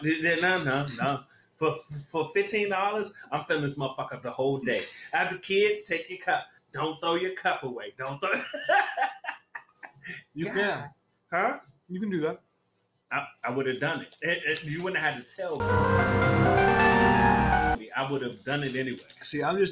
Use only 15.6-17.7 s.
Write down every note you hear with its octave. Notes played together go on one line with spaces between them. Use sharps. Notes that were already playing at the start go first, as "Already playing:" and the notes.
Already playing: G2 G#3 A#4
B4
C2
C5
B2 F5
C2 F5
G3 F#5
G5
A#3 A5
A5
B2 A#5
B1 G#5
D#3 G5
F#5